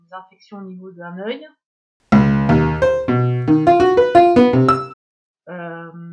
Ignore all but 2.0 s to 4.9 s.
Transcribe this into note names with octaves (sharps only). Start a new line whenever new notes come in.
C#2
D#2
C5
B2
D#3
F4
F#4
B4
F4
B3
C3
E6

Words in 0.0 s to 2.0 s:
infections au niveau d'un œil.